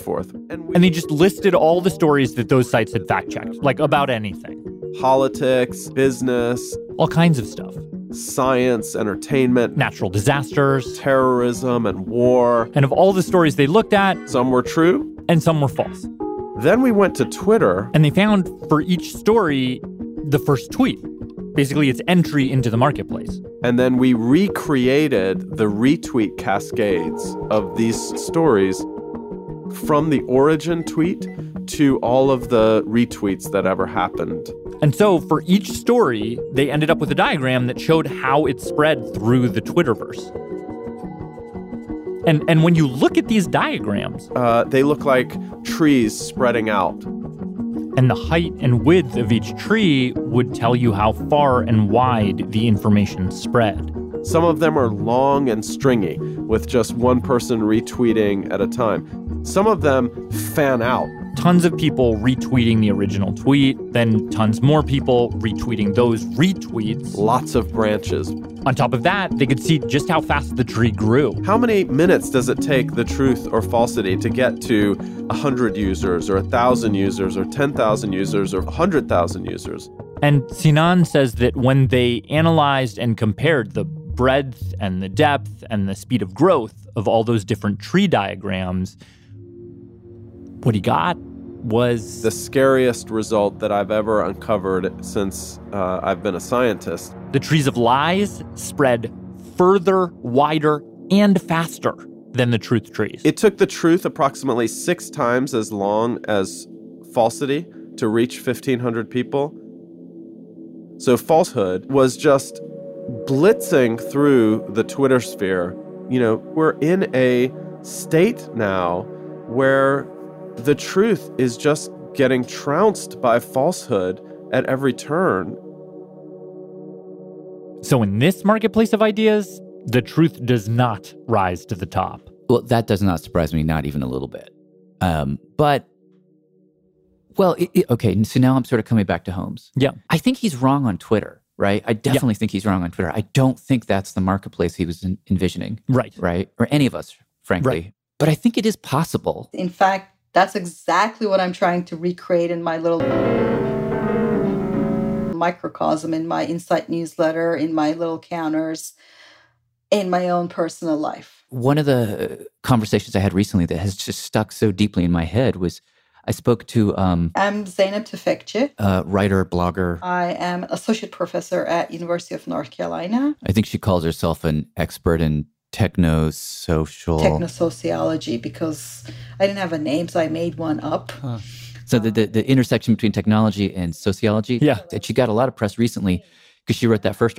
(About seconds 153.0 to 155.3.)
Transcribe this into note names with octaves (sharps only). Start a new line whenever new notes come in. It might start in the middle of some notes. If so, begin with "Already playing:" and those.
Already playing: C2 A#2 C4 C#4
C2 A#2 E4
A#3
A3
D2 C3 D#3
D2 C3 D#3 A3
G#3
A#3
A3
G#3
D2 C#3 E3 G3
G3
F#3
D2 C#3 E3 F#3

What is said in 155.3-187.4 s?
microcosm, in my Insight newsletter, in my little counters, in my own personal life. One of the conversations I had recently that has just stuck so deeply in my head was I spoke to. Um, I'm Zeynep Tufekci. A writer, blogger. I am associate professor at University of North Carolina. I think she calls herself an expert in techno-social techno-sociology because I didn't have a name, so I made one up. Huh. So the, the, the intersection between technology and sociology. Yeah, she got a lot of press recently because she wrote that first